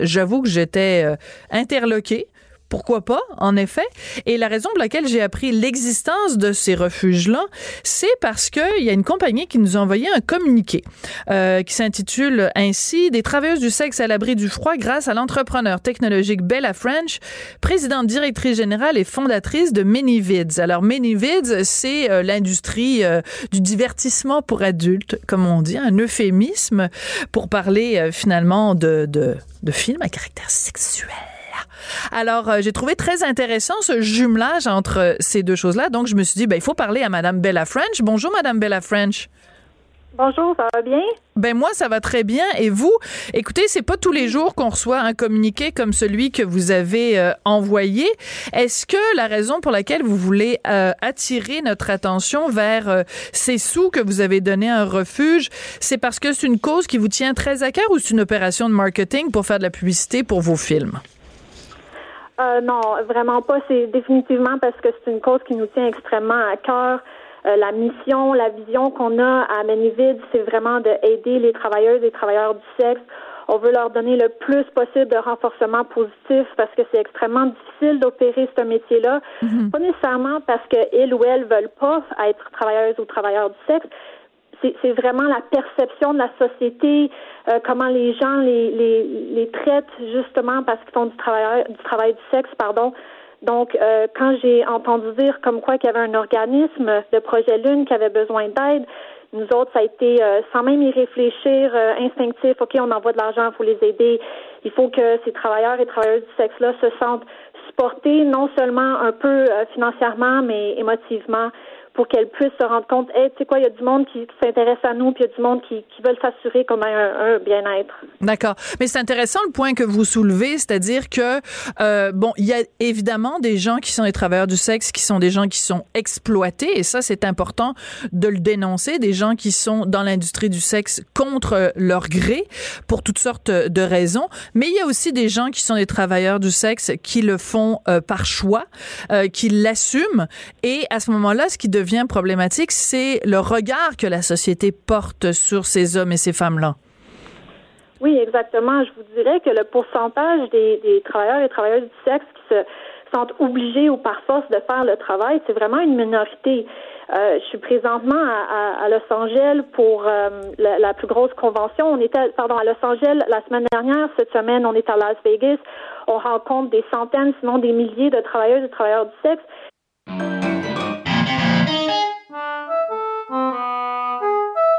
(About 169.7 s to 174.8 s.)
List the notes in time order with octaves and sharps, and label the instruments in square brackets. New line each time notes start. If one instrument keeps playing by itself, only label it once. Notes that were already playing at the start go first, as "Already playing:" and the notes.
[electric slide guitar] F#2
[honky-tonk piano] E4 D5 [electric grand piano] G6
[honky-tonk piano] G1 [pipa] G3 E4 F#4 [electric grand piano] D4 C#5
[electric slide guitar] C#3 F#4 A4 [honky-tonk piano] G3 A3 B3 [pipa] B5
[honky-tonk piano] G#2 F3 [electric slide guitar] F#3 D#4 C#5 [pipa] D#5 C#6 [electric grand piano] D6
[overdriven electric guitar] F2 A#2
C3
F2 A#2
D#4
G#4
[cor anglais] D4
E5
A4
C4
B3
G#4
E5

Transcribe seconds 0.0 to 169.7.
J'avoue que j'étais interloquée pourquoi pas, en effet. Et la raison pour laquelle j'ai appris l'existence de ces refuges-là, c'est parce qu'il y a une compagnie qui nous a envoyé un communiqué euh, qui s'intitule ainsi Des travailleuses du sexe à l'abri du froid grâce à l'entrepreneur technologique Bella French, présidente directrice générale et fondatrice de Manyvids. Alors Manyvids, c'est euh, l'industrie euh, du divertissement pour adultes, comme on dit, un euphémisme pour parler finalement de, de, de films à caractère sexuel. Alors, euh, j'ai trouvé très intéressant ce jumelage entre ces deux choses-là. Donc, je me suis dit, ben, il faut parler à Madame Bella French. Bonjour, Madame Bella French. Bonjour, ça va bien? Ben moi, ça va très bien. Et vous? Écoutez, c'est pas tous les jours qu'on reçoit un communiqué comme celui que vous avez euh, envoyé. Est-ce que la raison pour laquelle vous voulez euh, attirer notre attention vers ces sous que vous avez donné à un refuge, c'est parce que c'est une cause qui vous tient très à cœur ou c'est une opération de marketing pour faire de la publicité pour vos films? Euh, non, vraiment pas. C'est définitivement parce que c'est une cause qui nous tient extrêmement à cœur. Euh, la mission, la vision qu'on a à Manivid, c'est vraiment d'aider les travailleuses et travailleurs du sexe. On veut leur donner le plus possible de renforcement positif parce que c'est extrêmement difficile d'opérer ce métier-là. Mm-hmm. Pas nécessairement parce qu'elles ou elles veulent pas être travailleuses ou travailleurs du sexe, c'est vraiment la perception de la société, euh, comment les gens les, les, les traitent justement parce qu'ils font du travail du travail du sexe, pardon. Donc, euh, quand j'ai entendu dire comme quoi qu'il y avait un organisme de projet Lune qui avait besoin d'aide, nous autres, ça a été euh, sans même y réfléchir, instinctif. Ok, on envoie de l'argent, il faut les aider. Il faut que ces travailleurs et travailleuses du sexe-là se sentent supportés, non seulement un peu financièrement, mais émotivement pour qu'elle puisse se rendre compte, hey, tu sais quoi, il y a du monde qui, s'intéresse à nous, puis il y a du monde qui, qui veulent s'assurer qu'on a un, bien-être. D'accord. Mais c'est intéressant le point que vous soulevez, c'est-à-dire que, euh, bon, il y a évidemment des gens qui sont des travailleurs du sexe, qui sont des gens qui sont exploités, et ça, c'est important de le dénoncer, des gens qui sont dans l'industrie du sexe contre leur gré, pour toutes sortes de raisons. Mais il y a aussi des gens qui sont des travailleurs du sexe qui le font euh, par choix, euh, qui l'assument, et à ce moment-là, ce qui devient devient problématique, c'est le regard que la société porte sur ces hommes et ces femmes-là. Oui, exactement. Je vous dirais que le pourcentage des, travailleurs et travailleuses du sexe qui se sentent obligés ou par force de faire le travail, c'est vraiment une minorité. Euh, je suis présentement à, Los Angeles pour euh, la, plus grosse convention. On était, pardon, à Los Angeles la semaine dernière. Cette semaine, on est à Las Vegas. On rencontre des centaines, sinon des milliers de travailleuses et travailleurs du sexe